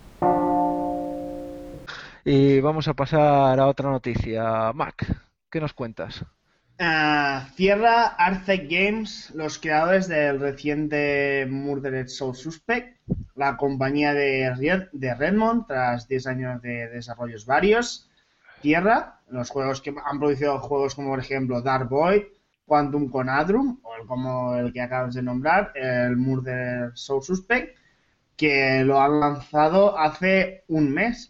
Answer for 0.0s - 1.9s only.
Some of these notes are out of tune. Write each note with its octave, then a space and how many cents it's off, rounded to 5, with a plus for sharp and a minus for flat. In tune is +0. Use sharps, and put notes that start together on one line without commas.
F3 +25 D4 +0 F4 +35